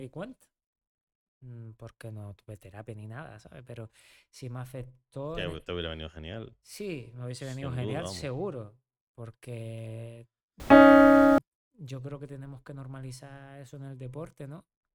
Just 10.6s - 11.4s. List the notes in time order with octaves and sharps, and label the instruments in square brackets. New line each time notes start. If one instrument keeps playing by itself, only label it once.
[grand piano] C#4 D#4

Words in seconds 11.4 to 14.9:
yo creo que tenemos que normalizar eso en el deporte, ¿no?